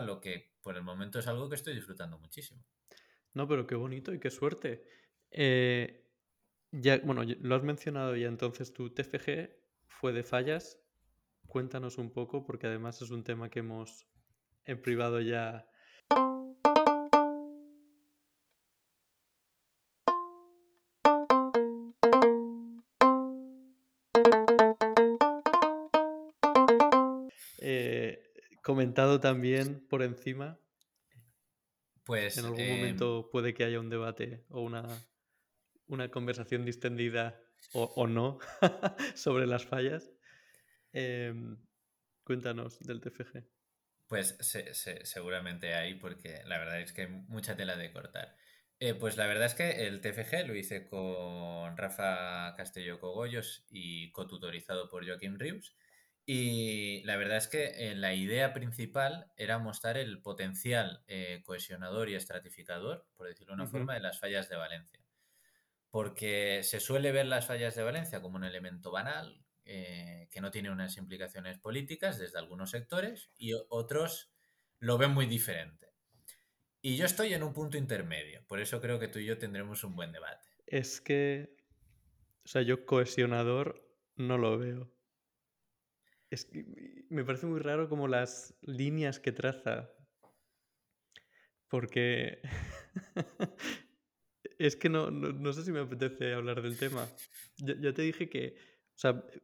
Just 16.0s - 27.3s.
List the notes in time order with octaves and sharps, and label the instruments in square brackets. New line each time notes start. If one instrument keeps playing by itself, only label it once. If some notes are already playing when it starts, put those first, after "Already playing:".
[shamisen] D4
C4
D4
D#4
D4
D4
F4
D4
C4
A#3
A#3
C4
A#3
C4
A#3
A#3
A3
A#3
A3
A3
A#3
D4
D#4
F4
D#4
D#4
D4
C4
A#3
D4
C4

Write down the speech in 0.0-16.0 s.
lo que por el momento es algo que estoy disfrutando muchísimo. No, pero qué bonito y qué suerte. Eh, ya, bueno, lo has mencionado ya entonces, tu TFG fue de fallas. Cuéntanos un poco, porque además es un tema que hemos en privado ya